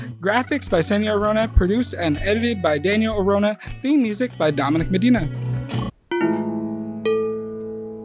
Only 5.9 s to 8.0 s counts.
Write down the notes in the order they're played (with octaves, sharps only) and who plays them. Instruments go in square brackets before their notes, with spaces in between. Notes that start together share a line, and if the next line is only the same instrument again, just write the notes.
[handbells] F4
[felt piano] A2 E3 G#3 [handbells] E4
[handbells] A4